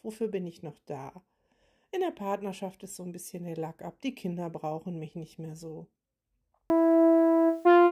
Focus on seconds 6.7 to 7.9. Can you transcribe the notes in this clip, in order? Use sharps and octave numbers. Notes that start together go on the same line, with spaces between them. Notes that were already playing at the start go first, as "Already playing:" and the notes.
Already playing: E4
F4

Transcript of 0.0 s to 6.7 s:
Wofür bin ich noch da? In der Partnerschaft ist so ein bisschen der Lack ab. Die Kinder brauchen mich nicht mehr so.